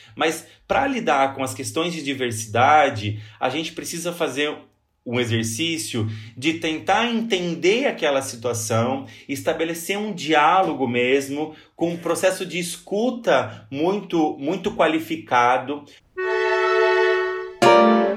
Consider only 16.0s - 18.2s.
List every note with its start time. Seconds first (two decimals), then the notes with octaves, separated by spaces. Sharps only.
16.18 F#4 A4 E5 A5
17.62 G3 A3 C#4 F4 A#4 D5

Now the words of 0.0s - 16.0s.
Mas para lidar com as questões de diversidade, a gente precisa fazer um exercício de tentar entender aquela situação, estabelecer um diálogo mesmo, com um processo de escuta muito muito qualificado,